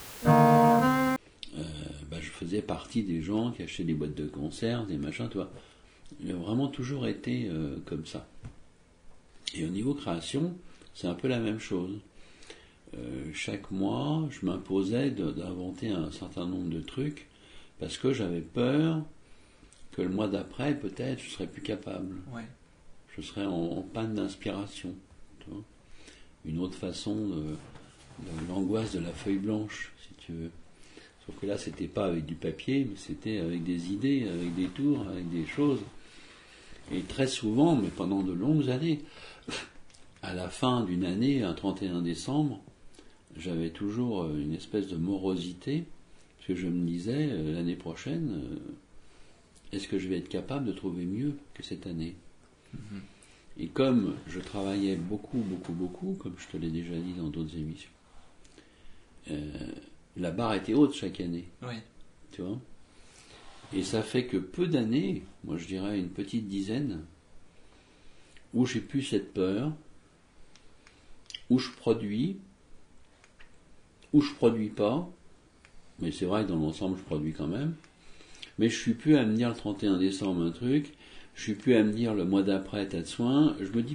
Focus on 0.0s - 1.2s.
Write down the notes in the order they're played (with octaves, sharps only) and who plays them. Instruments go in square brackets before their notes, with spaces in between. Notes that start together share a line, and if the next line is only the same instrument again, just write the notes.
[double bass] D3 D#3 [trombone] A#3
[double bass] C4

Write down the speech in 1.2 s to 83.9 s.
Euh, bah, je faisais partie des gens qui achetaient des boîtes de conserve, des machins, tu vois. Il a vraiment toujours été euh, comme ça. Et au niveau création, c'est un peu la même chose. Euh, chaque mois, je m'imposais d'inventer un certain nombre de trucs parce que j'avais peur que le mois d'après, peut-être, je serais plus capable. ouais, Je serais en, en panne d'inspiration. Une autre façon de, l'angoisse de la feuille blanche, si tu veux. Sauf que là, c'était pas avec du papier, mais c'était avec des idées, avec des tours, avec des choses. Et très souvent, mais pendant de longues années, à la fin d'une année, un 31 décembre, j'avais toujours euh, une espèce de morosité, parce que je me disais, euh, l'année prochaine, euh, est-ce que je vais être capable de trouver mieux que cette année? Et comme je travaillais beaucoup, beaucoup, beaucoup, comme je te l'ai déjà dit dans d'autres émissions, euh, la barre était haute chaque année, Oui. tu vois? Et ça fait que peu d'années, moi je dirais une petite dizaine, où j'ai plus cette peur, où je produis, où je produis pas, mais c'est vrai que dans l'ensemble je produis quand même, mais je suis plus à me dire le 31 décembre un truc, je suis plus à me dire le mois d'après tas de soins, je me dis